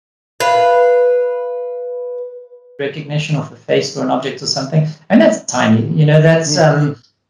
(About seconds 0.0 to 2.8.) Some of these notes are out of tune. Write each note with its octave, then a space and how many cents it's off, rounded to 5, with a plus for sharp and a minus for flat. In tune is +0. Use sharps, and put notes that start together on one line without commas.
B4 -5 F5 -15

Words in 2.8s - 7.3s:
recognition of a face or an object or something. And that's tiny. You know, that's um,